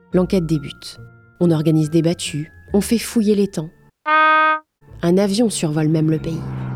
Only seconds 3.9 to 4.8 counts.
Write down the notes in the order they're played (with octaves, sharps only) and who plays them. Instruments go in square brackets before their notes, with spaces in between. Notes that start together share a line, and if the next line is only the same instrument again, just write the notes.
[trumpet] D#4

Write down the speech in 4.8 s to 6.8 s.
Un avion survole même le pays.